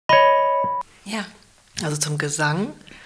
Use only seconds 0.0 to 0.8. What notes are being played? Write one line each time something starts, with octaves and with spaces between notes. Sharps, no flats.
C#5 D#5 B5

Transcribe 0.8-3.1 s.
Ja. Also zum Gesang,